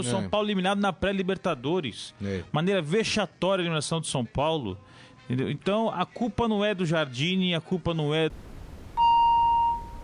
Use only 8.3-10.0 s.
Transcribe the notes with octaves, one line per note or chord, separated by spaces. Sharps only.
A#5